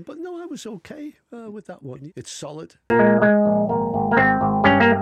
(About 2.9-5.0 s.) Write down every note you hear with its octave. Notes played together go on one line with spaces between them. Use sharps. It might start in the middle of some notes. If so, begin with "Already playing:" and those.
Already playing: A#2 A#3
G#3
G#3
A#1
G#1 A#3
G#1
A#3
G#1 C4
G#1
G2 C#4
A#3